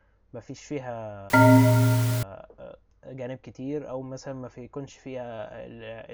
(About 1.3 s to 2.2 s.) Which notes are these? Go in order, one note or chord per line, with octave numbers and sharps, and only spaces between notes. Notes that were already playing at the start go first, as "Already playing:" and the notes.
A#2 C4 D#5 F6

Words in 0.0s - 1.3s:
ما فيش فيها